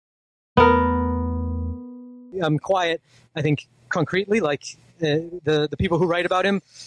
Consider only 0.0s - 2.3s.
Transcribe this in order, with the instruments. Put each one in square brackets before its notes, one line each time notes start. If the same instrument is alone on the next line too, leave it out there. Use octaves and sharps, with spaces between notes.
[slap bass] E2 A3 [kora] B3 A#4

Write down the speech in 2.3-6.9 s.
Um, quiet, I think, concretely, like the the people who write about him